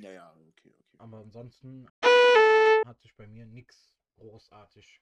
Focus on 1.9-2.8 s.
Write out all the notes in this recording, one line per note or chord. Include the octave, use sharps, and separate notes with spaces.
B4
A4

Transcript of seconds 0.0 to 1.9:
Ja, ja, okay, okay. Aber ansonsten